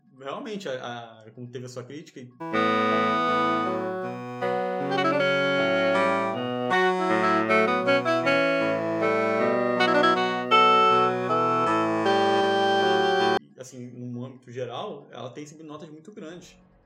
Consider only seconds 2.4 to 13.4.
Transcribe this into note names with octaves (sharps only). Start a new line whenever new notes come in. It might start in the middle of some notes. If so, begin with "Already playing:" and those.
Already playing: E3
A2 B3
E3
A2
F#3
B2
F#3 B3
C#3
G4
F#4
E4
D4
F#3 C#4
A2
G3
B2
F#3 F#4
E4
A2
E4
F#3 A3
B3
B2 C#4
E4
E3 C#4
A2
G3 A3
B2
F#3 F#4
E4
D4
E4
B2 F#4
F#3 A4
B2
E3 A4
A2
G3 G4
A2
F#3
A2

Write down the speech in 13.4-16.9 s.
assim, no âmbito geral, ela tem sempre notas muito grandes.